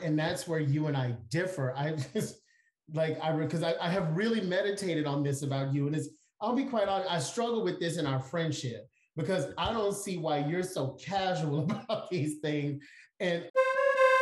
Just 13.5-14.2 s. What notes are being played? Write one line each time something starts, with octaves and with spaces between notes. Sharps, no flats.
C5
C#5
C5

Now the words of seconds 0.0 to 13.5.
and that's where you and i differ i just like i because I, I have really meditated on this about you and it's i'll be quite honest i struggle with this in our friendship because I don't see why you're so casual about these things. And